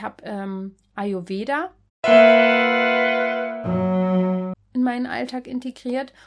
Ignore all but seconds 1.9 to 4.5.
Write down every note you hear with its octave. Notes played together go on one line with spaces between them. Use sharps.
A#3 F4 B4 E5 F#5
F#3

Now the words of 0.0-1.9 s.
habe ähm, Ayurveda